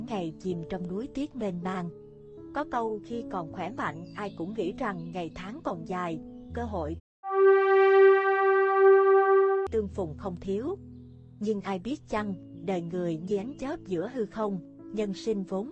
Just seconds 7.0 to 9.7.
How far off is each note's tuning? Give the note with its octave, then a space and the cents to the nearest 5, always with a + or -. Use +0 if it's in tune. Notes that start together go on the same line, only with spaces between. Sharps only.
G4 -15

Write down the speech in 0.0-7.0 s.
ngày chìm trong núi tiếc mênh mang. Có câu khi còn khỏe mạnh ai cũng nghĩ rằng ngày tháng còn dài, cơ hội